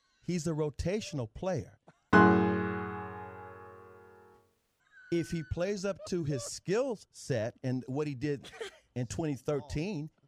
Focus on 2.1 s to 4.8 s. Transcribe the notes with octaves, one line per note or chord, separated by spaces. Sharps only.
F#2 A2 G#4 C6 F#6